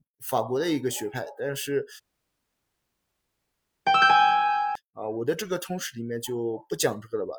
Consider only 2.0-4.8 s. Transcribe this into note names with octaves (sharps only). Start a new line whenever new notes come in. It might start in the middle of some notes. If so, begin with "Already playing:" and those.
G5
E6
G6
G#5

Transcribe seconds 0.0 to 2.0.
法国的一个学派，但是